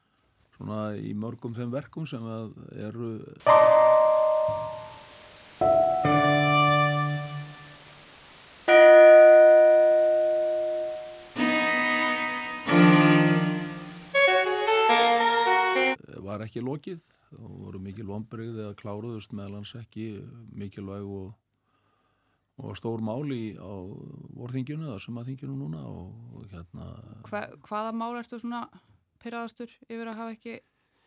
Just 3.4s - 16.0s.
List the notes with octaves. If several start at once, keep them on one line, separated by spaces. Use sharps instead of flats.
D5 D#5 A5 A#5 C6 D6
E5 F#5
D3 D5
F4 D#5 F#5 F#6 A#6 D7
B3 D#4
D#3 F3 D4
C#5
F#4
G#4
A4
A#3
A#4
F#4
C4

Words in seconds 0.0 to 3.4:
svona í mörgum þeim verkum sem eru,